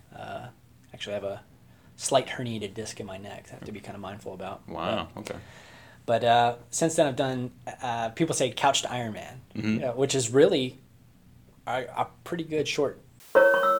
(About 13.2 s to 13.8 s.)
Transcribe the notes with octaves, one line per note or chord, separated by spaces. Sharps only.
E4 A#4 C#5 C#6
C#6
E6